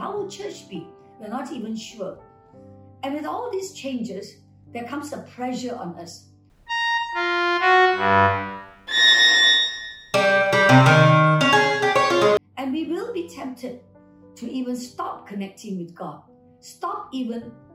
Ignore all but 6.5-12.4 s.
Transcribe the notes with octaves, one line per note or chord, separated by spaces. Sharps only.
A#5
F4
F#4
G2
A6 A#6
G3
G3
C3
D#3
C#4
G#4
G4
C#5
F4
G#3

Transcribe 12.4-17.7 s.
And we will be tempted to even stop connecting with God, stop even